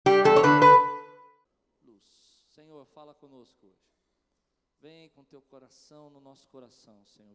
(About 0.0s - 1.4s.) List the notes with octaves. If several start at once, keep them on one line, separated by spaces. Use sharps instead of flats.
G3 G4
E2 A4
C#5
D3 B4
B4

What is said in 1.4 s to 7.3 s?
luz. Senhor, fala conosco hoje. Vem com teu coração no nosso coração, Senhor.